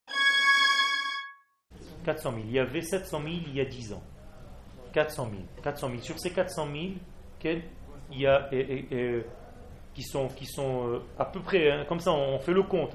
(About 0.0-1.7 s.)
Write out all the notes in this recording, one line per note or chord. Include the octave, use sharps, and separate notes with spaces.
C#6 G#6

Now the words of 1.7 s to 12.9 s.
400 000. Il y avait 700 000 il y a 10 ans. 400 000. 400 000. Sur ces 400 000, il y a qui sont, qui sont euh, à peu près, hein, comme ça on fait le compte,